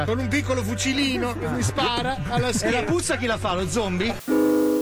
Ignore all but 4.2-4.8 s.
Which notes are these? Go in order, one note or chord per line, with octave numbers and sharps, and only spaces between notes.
C4 D#4 G#4 B4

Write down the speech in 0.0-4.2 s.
con un piccolo fucilino che mi spara alla E schiena. la puzza chi la fa? Lo zombie?